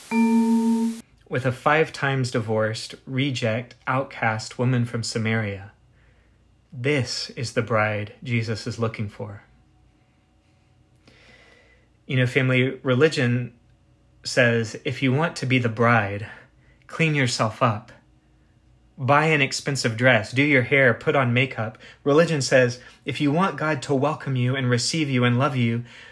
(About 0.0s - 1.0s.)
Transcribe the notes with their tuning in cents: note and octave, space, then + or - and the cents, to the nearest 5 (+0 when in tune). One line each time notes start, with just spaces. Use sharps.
A#3 -30 A4 +5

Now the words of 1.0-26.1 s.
with a five times divorced, reject, outcast woman from Samaria. This is the bride Jesus is looking for. You know, family, religion says if you want to be the bride, clean yourself up buy an expensive dress, do your hair, put on makeup. Religion says if you want God to welcome you and receive you and love you,